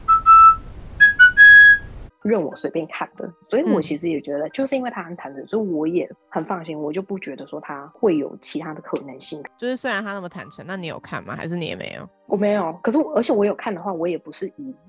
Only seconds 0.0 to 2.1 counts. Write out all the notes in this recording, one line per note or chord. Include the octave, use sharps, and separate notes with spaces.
E6
E6
G#6
F#6
G#6